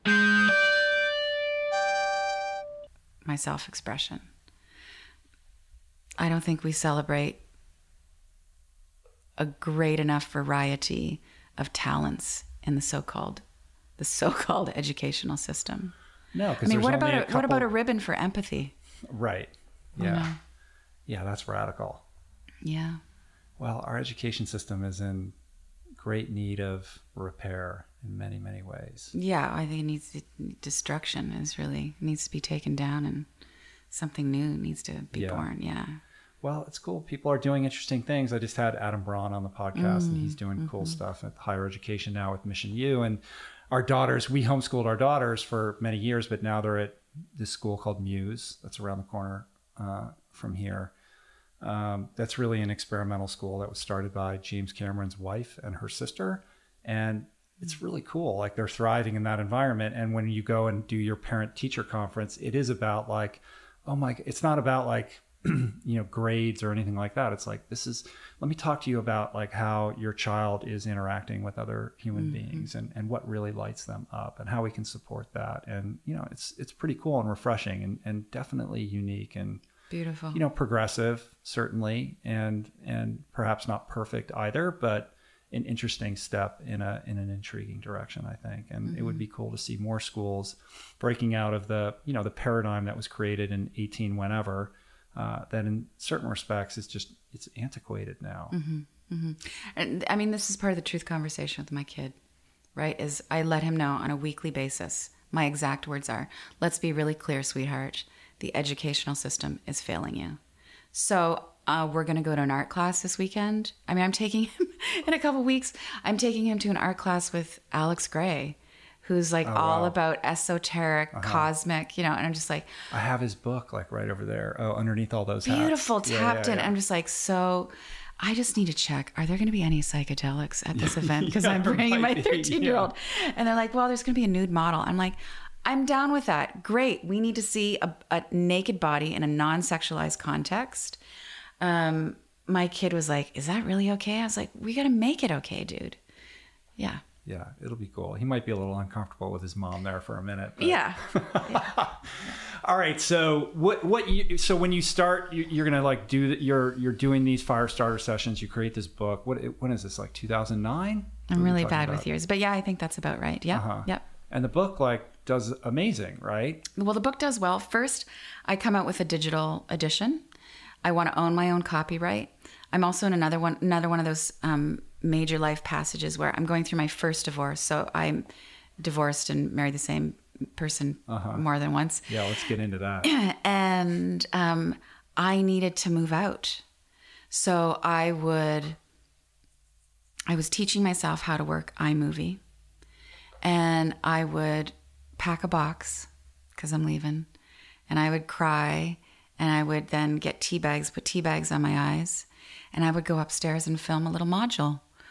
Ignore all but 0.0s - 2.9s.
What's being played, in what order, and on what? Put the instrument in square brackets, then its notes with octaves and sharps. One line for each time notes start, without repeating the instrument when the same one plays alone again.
[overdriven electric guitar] G#3 [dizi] G6
[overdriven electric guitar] D5
[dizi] G5